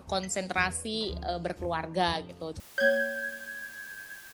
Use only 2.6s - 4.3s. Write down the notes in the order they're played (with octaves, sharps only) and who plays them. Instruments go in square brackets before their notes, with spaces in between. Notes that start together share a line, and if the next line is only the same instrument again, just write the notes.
[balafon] A#3 C#5 [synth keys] G6 G#6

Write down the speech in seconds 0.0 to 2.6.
konsentrasi eh, berkeluarga gitu.